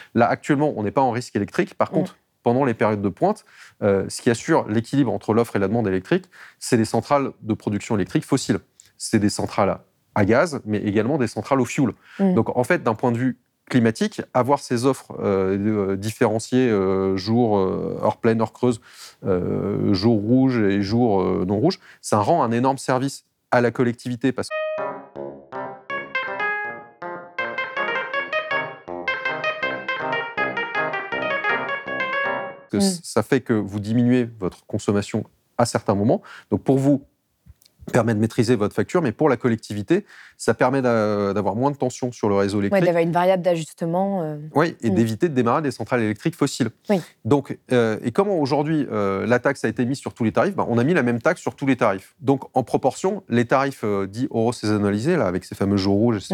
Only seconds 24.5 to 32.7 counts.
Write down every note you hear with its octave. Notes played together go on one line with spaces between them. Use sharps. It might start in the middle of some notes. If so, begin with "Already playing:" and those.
Already playing: D#5
C#3 G3
C#2
C3 G3
C#2 C#5
C5
C3 G3
G#4
A#2
F3 G#3
A#2 C5
C5
F3 G#3 C#5
A#4
C5
F2 C#5
D#5
C3 D#3 C#5
F2
C5
C3 D#3 C5
D#5
C2 C5
C5
C3 D#3
A#4
C2 G#4
A#4
C3 D#3 G#4
G4
C2 A#4
D#5
C#5
G#4
C3 G3 A#3 A#4
C#5
C2 C#5
C5
C#5
C3 G3 A#3